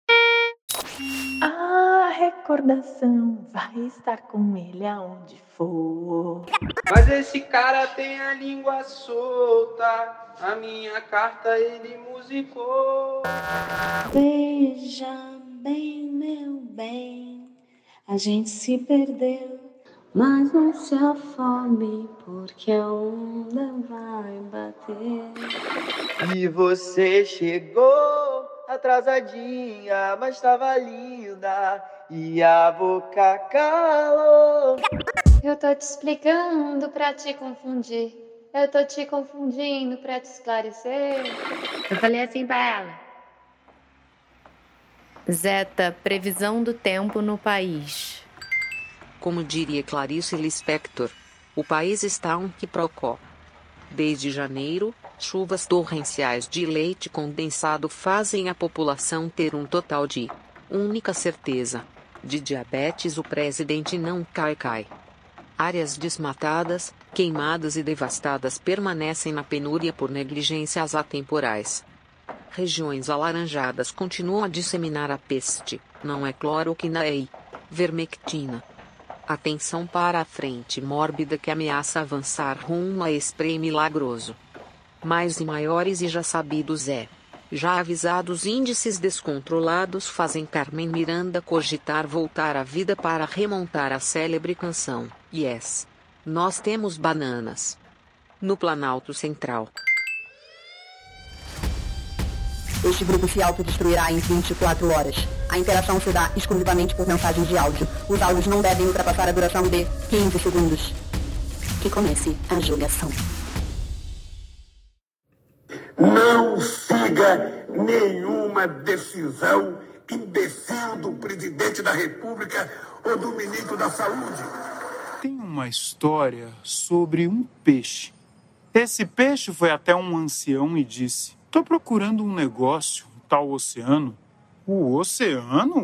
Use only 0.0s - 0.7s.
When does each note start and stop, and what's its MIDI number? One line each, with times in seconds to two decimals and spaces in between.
0.09 0.46 70